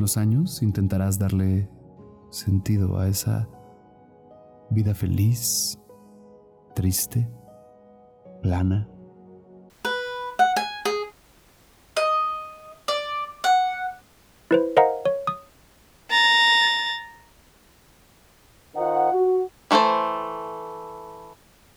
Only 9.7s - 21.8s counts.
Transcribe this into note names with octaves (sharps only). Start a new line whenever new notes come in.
B4
F#5
G#5
G#4
D#5
D5
F#5
E4 B4 C5
A#4 C5 D#5 F5 F#5 A#5
C#5
D#6
A#5 A6
D#3 D#4 F4 C5 F#5
F#4
E3 A3 F#4 A4 C5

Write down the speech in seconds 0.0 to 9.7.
los años intentarás darle sentido a esa vida feliz, triste, plana,